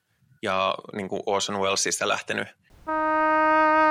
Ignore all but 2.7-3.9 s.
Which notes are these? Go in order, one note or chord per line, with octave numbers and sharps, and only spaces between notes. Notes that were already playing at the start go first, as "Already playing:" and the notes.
D#4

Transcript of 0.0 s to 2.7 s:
ja niin kuin Orson Wellesista lähtenyt